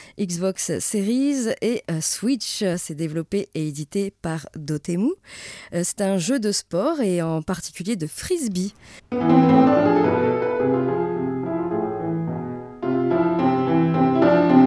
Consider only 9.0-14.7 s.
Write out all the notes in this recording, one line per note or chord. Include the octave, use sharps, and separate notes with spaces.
B3
E3
C4
B3
A2 C4
D4
F3
G#4
A4
B2 B4
A4
B4
C3 G#4
F4
F3 G#4
C3
F3 E4
F4
A2 G#4
E3
B2
C3 F4
F3 E4
C3 C4
E3
C3 C4
E4
F3 D4
C3 C4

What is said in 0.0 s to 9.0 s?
Xbox Series et euh, Switch. C'est développé et édité par Dotemu. Euh, C'est un jeu de sport et en particulier de frisbee.